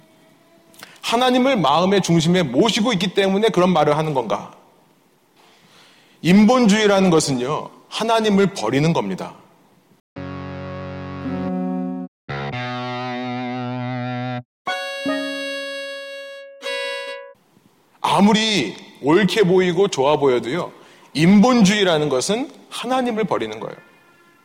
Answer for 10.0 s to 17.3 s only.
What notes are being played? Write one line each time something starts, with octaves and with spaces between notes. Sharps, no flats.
F#2 C#3
F#3 C4
C#2
B2
C#5 F#5 C#6
C#4 D#5
B4 C#5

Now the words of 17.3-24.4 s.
아무리 옳게 보이고 좋아 보여도요, 인본주의라는 것은 하나님을 버리는 거예요.